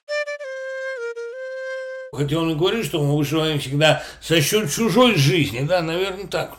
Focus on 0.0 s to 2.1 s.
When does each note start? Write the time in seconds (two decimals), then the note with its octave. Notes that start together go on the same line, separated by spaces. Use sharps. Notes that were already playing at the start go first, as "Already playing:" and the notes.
0.09 D5
0.26 D5
0.39 D5
0.44 C5
0.97 A#4
1.15 A#4
1.33 C5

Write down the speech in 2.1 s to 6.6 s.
Хотя он и говорит, что мы выживаем всегда за счет чужой жизни, да, наверное, так.